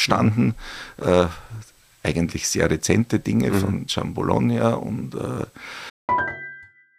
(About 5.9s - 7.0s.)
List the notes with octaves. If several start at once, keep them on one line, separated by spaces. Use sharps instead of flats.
B5
G6
B6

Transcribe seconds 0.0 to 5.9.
standen äh, eigentlich sehr rezente Dinge mhm. von Giambologna und äh,